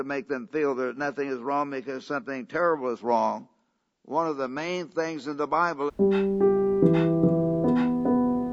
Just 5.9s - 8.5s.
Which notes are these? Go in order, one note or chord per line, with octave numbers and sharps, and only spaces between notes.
G3
G4
E3
E3
B3
B3